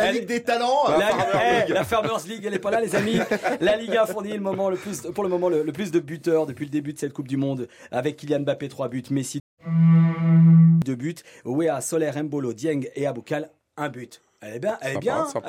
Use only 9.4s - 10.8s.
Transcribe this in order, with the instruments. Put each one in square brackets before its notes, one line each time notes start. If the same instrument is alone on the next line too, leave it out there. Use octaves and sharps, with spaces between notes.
[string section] E3